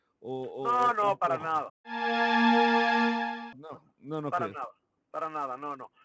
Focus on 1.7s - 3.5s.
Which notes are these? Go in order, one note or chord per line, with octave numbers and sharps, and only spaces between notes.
A#3 G#5 A5 G#6 A6